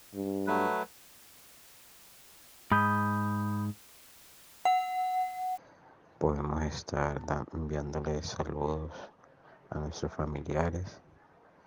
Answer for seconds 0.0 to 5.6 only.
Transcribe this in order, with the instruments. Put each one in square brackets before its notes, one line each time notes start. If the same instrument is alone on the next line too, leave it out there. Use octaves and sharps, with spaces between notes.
[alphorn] G2
[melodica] F#3 A3 B4
[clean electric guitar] G#2 [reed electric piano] B5 D#6 G6
[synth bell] F#5